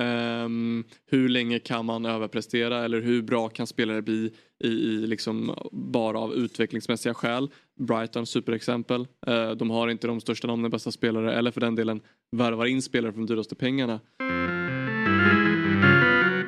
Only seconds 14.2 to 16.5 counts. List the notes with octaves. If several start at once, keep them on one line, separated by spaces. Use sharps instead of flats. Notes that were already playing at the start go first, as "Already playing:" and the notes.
Already playing: C4
F2
F3
C3
A3
G2 E4
F4
G#3
E4
E3
G2
C#3 F4
B3
F#3